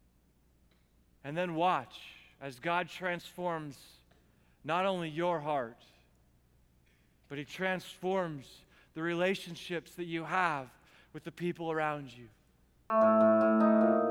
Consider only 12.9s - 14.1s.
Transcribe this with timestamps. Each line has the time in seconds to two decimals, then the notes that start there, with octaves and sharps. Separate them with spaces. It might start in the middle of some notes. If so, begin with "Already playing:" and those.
Already playing: A3
13.01 A2
13.20 A2
13.41 A2
13.60 D#4
13.81 A#2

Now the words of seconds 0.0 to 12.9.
And then watch as God transforms not only your heart, but He transforms the relationships that you have with the people around you.